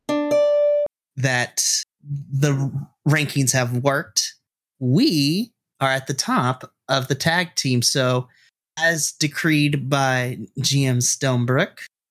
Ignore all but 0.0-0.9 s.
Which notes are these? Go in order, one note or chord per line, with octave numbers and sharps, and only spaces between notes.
D4
D5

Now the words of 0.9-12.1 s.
that the rankings have worked, we are at the top of the tag team. So, as decreed by GM Stonebrook,